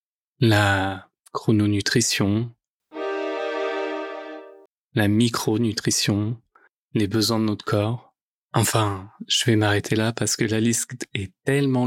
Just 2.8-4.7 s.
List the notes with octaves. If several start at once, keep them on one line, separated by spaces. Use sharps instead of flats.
D#4 G4 A#4 D5 E5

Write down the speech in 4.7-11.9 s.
la micronutrition, les besoins de notre corps. Enfin, je vais m'arrêter là parce que la liste est tellement